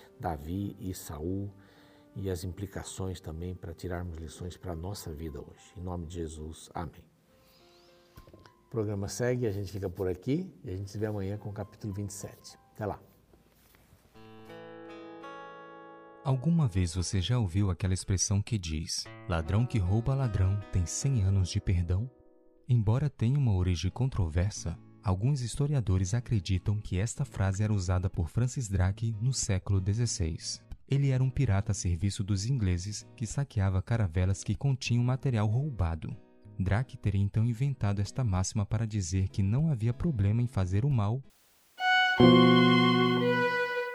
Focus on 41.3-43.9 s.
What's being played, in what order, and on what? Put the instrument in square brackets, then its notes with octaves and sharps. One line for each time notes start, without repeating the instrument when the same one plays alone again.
[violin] F#5
[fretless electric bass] B2 F3 [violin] F#4 C6
[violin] B4